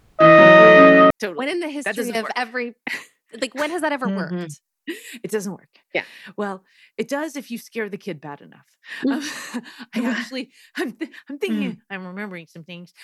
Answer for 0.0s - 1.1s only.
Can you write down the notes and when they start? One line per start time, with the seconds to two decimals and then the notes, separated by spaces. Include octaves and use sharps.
0.20 E3 D#5
0.38 F#3
0.58 A3
0.75 C#4